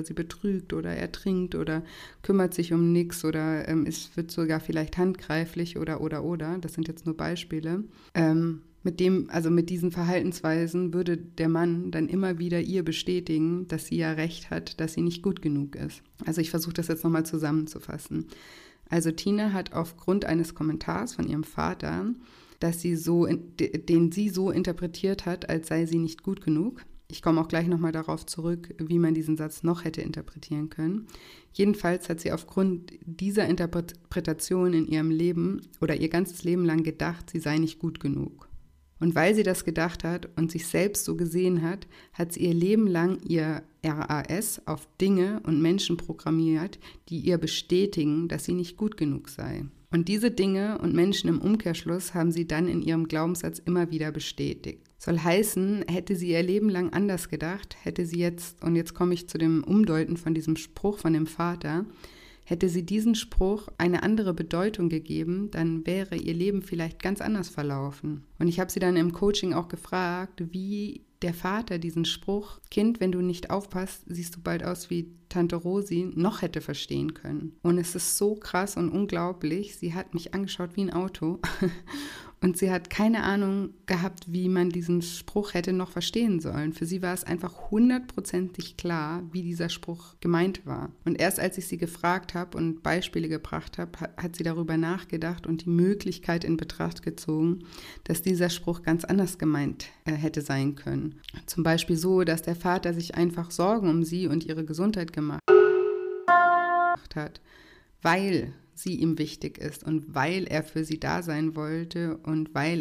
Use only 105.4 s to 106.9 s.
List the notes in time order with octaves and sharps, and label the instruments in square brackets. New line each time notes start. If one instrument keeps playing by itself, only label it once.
[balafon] F#4 G#4
[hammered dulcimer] F4